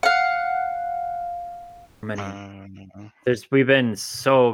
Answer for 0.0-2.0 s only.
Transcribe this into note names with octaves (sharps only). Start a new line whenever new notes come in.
F5 F#5